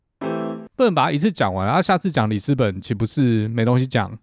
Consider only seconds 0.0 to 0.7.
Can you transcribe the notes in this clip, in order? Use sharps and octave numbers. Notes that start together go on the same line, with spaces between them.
E3 A3 C4 E4 G4